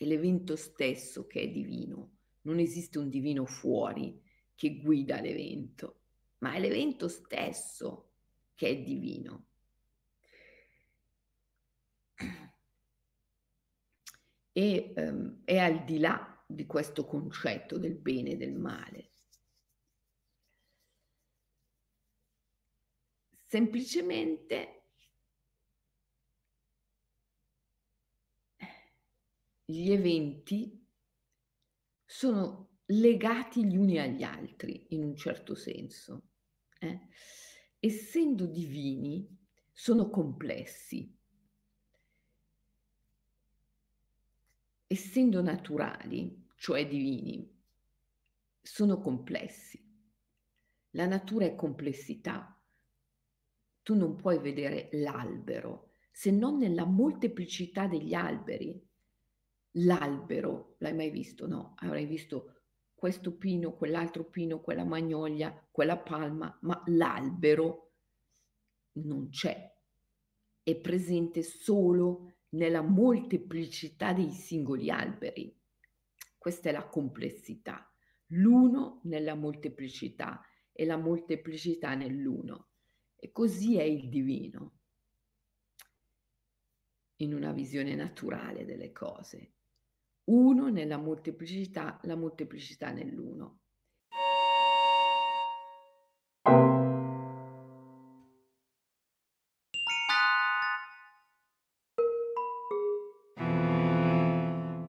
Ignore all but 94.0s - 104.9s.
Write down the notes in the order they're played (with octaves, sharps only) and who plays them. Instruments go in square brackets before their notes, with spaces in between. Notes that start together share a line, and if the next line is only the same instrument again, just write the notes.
[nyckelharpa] C#5 A#5
[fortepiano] C3 A#3 B4 E5 G5 C6
[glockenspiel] F7
A#5 F6 C#7 D#7
G#5 C6 D#6 F#6 A6 B6
A6
[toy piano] A#4
B5
G#4
[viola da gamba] F2 B2 E3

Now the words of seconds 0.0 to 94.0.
l'evento stesso che è divino. Non esiste un divino fuori che guida l'evento, ma è l'evento stesso che è divino. e um, è al di là di questo concetto del bene e del male. Semplicemente gli eventi sono legati gli uni agli altri in un certo senso. Eh? Essendo divini, sono complessi. Essendo naturali, cioè divini, sono complessi. La natura è complessità tu non puoi vedere l'albero se non nella molteplicità degli alberi. L'albero, l'hai mai visto? No, avrai visto questo pino, quell'altro pino, quella magnolia, quella palma, ma l'albero non c'è, è presente solo nella molteplicità dei singoli alberi. Questa è la complessità, l'uno nella molteplicità e la molteplicità nell'uno. E così è il divino, in una visione naturale delle cose. Uno nella molteplicità, la molteplicità nell'uno.